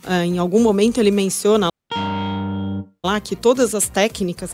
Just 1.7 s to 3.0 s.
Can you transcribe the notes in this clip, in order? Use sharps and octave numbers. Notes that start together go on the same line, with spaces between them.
G2 A#4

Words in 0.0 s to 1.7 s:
ah, em algum momento, ele menciona